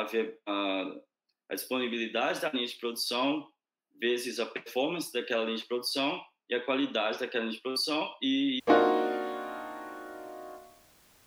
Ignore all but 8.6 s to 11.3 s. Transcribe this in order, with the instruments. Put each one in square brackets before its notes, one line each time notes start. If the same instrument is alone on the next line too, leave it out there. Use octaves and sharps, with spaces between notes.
[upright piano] A#3 C4 D4 D#4 F4 F#4